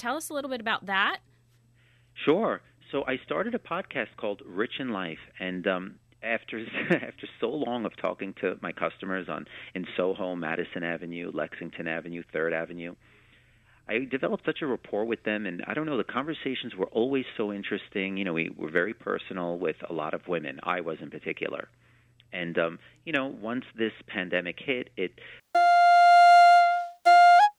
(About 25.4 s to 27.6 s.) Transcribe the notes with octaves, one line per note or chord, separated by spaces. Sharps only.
F5
F5
G#5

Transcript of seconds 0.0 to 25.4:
Tell us a little bit about that. Sure. So I started a podcast called Ritch in Life, and um, after after so long of talking to my customers on in Soho, Madison Avenue, Lexington Avenue, Third Avenue, I developed such a rapport with them, and I don't know, the conversations were always so interesting. You know, we were very personal with a lot of women. I was in particular, and um, you know, once this pandemic hit, it